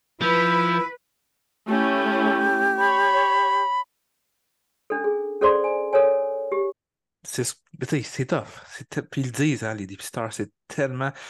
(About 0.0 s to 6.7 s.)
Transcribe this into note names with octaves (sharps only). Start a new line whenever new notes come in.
F3 E4 B4
A3 C#4 E4 G4
C#5 B5
C#4 D4 A4
G#4
C#4 G#4 A4 C5 D5 C6
G#5
A4 A#4 C#5 G#5
G4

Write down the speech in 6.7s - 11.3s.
C'est tough. Puis ils le disent, hein, les dépisteurs, c'est tellement.